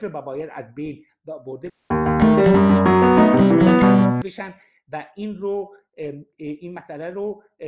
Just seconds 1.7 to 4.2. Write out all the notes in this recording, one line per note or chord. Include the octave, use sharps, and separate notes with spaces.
D#2
D#2
D#3 A3
G3
F#3
F#2 G3
F#2
F#3
B3
A3 D#4
C3
G3
E3
F#3
B3
B2 G3
B2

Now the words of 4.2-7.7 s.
بشن. و این رو این مسئله رو